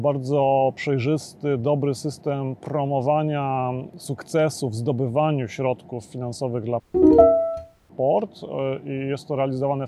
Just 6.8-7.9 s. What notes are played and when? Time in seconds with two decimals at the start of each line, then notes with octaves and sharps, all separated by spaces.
6.94 F#4
7.02 D#4
7.10 A#4
7.18 E5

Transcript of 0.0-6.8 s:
bardzo przejrzysty, dobry system promowania sukcesu w zdobywaniu środków finansowych dla